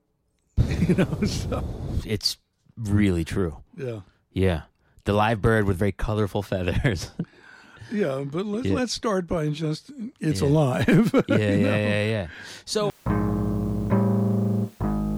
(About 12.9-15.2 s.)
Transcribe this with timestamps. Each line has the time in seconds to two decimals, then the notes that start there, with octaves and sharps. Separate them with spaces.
13.06 A#1 G#2
13.91 A2 G3
14.81 G#1 G#2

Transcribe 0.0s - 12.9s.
you know, so It's really true. yeah, Yeah. The live bird with very colorful feathers. yeah. But let's Yeah. let's start by just it's Yeah. alive. yeah, yeah, know? yeah, yeah. So,